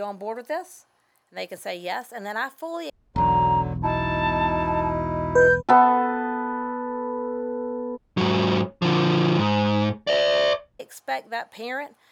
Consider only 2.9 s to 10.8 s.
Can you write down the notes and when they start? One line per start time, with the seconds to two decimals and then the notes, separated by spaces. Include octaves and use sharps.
3.16 E1 B1 D3 F#3 A#5
3.83 B2 D#4 E4 A5
5.35 B4 G6
5.69 B3 A4
8.17 G#2 F#3
8.82 D3 F3
9.38 G#2
10.07 D5 E5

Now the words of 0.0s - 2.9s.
on board with this? and they can say yes. And then I fully